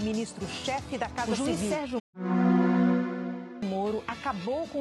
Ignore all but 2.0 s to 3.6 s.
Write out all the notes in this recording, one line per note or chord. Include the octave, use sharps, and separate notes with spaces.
F#3 B3 F4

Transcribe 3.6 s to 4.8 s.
Moro acabou com